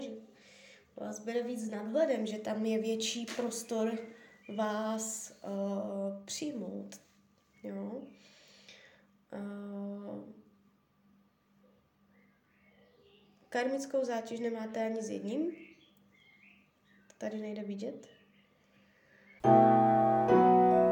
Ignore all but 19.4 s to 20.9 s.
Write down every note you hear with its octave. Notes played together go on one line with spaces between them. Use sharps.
B2 A3 E4 G5
F#3 B3 F#4 B4 F#5
E5